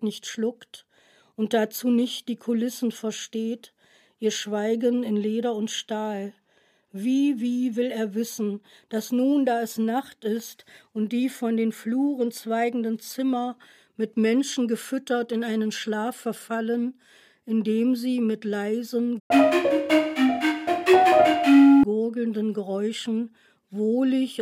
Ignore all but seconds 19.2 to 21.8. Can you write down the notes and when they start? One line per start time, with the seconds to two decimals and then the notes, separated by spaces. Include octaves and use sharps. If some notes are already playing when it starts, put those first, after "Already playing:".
19.30 C#4 F5
19.39 D#5
19.52 F4
19.64 C#5
19.71 D#4
19.90 D#4 D#5
20.17 C4
20.29 F5
20.42 D#4
20.67 F4 F5
20.87 F#4
20.93 F#5
21.06 F4
21.12 D#5
21.19 F5
21.25 D#4
21.45 C#4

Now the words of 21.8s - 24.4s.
gurgelnden Geräuschen wohlig